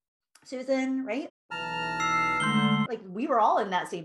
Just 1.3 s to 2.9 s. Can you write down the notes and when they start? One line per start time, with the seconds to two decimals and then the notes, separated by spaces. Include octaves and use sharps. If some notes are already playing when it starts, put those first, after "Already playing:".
1.51 B1 E3 A5 A#5 F6
2.00 E6 C7
2.40 D3 G#3 A3 C6 G6 G7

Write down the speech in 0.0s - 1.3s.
Susan, right?